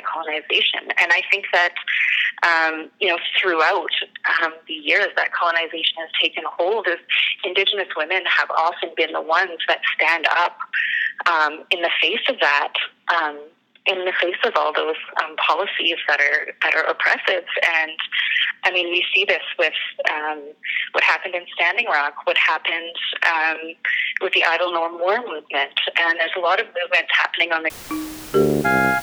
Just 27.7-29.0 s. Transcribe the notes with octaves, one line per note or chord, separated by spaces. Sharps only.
D#4
D2 G4 A#4
C2 F5 G#5